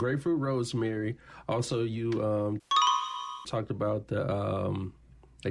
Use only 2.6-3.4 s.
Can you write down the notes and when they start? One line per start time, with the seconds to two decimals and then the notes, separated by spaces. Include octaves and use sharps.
2.71 C#6
2.76 D#6
2.82 B5
2.87 C6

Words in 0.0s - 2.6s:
grapefruit rosemary. Also, you um,